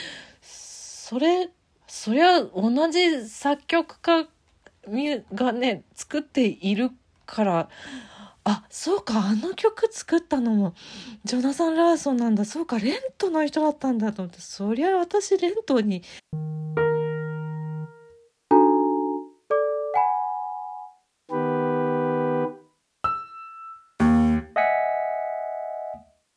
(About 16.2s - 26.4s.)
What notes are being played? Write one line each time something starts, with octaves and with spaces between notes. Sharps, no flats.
D#3
A#4
D4 D#4 F#4 A4 G#5 A#5
A4 D5 D6
F#5 G#5 B5
D#3 B3 G4 B4
E6
D#2 A#3
D#5 E5 F#5 G#5 B6 C#7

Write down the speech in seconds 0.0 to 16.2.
それそりゃ同じ作曲家がね作っているからあそうかあの曲作ったのもジョナサン・ラーソンなんだ。そうかレントの人だったんだと思ってそりゃ私レントに